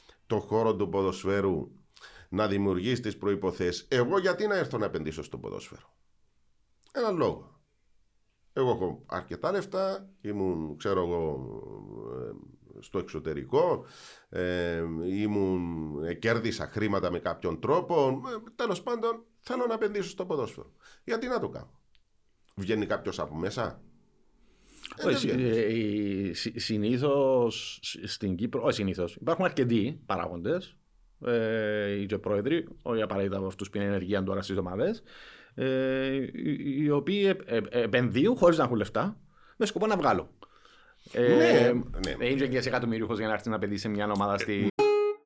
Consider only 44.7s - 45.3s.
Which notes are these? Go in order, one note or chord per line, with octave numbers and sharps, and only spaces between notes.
G#4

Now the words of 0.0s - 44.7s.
το χώρο του ποδοσφαίρου, να δημιουργήσει τις προϋποθέσεις. Εγώ γιατί να έρθω να επενδύσω στο ποδόσφαιρο; Ένα λόγο. Εγώ έχω αρκετά λεφτά, ήμουν, ξέρω εγώ, ε, στο εξωτερικό, ε, ήμουν, ε, κέρδισα χρήματα με κάποιον τρόπο. Ε, τέλος πάντων, θέλω να επενδύσω στο ποδόσφαιρο. Γιατί να το κάνω; βγαίνει κάποιος από μέσα; Ε, δεν Όχι, βγαίνει. ε, ε, Συνήθως στην Κύπρο, όχι συνήθως, υπάρχουν αρκετοί παράγοντες. Ε, οι και πρόεδροι, όχι απαραίτητα από αυτούς που είναι ενεργεία τώρα στι ομάδες, ε, οι, οι οποίοι ε, ε, επενδύουν χωρίς να έχουν λεφτά με σκοπό να βγάλουν. Ε, Ναι, ναι. Είναι και εσύ εκατομμυρίουχος για να έρθεις να παιδί σε μια ομάδα στη,